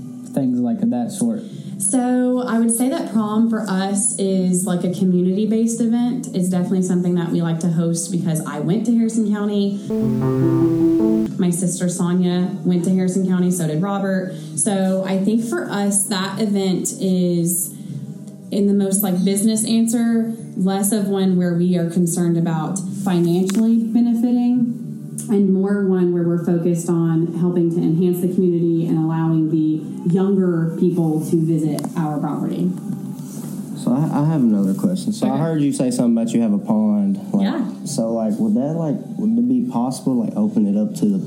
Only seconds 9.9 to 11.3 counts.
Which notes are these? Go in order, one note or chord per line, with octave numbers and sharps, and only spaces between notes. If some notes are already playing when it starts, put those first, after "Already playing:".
Already playing: A3
C3
C3
E3
E3
E3
A3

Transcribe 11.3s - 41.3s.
My sister Sonia went to Harrison County. So did Robert. So I think for us that event is in the most like business answer, less of one where we are concerned about financially benefiting and more one where we're focused on helping to enhance the community and allowing the younger people to visit our property. So I, I have another question. So I heard you say something about you have a pond. Like, Yeah. So like, would that like would it be possible like open it up to the